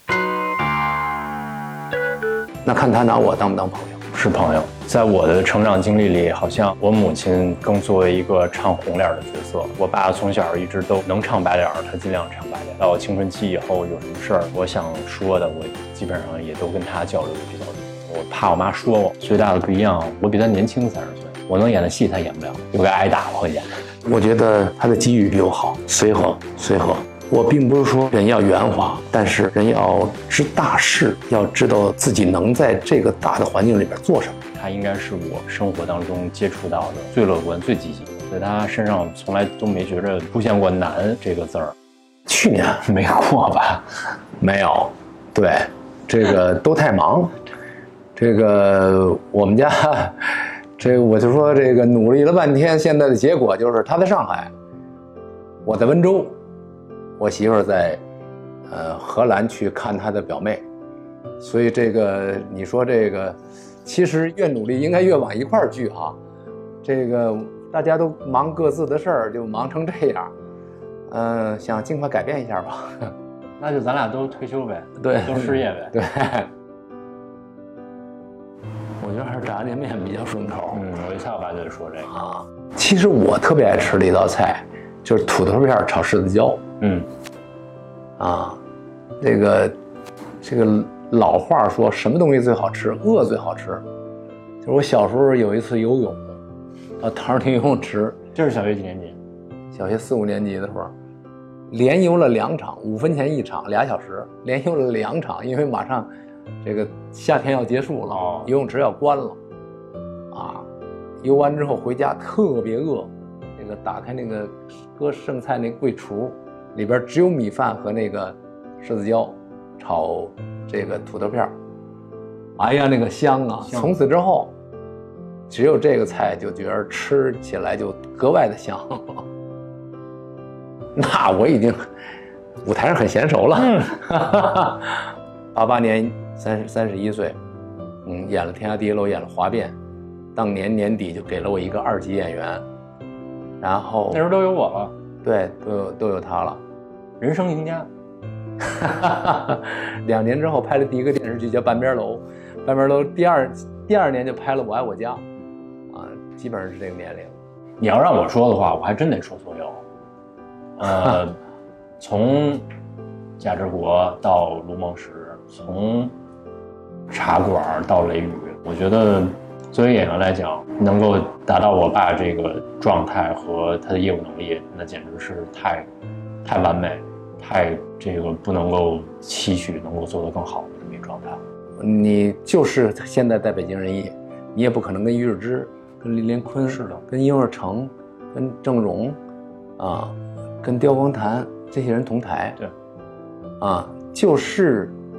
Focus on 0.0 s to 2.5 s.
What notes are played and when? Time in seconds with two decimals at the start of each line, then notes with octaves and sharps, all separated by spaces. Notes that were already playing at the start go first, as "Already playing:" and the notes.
0.09 F#3 D#4 B4 B5 C6 F#6 C7
0.59 D2 A#5 D6
1.93 B4 C#5 F#6
2.23 A4 F#6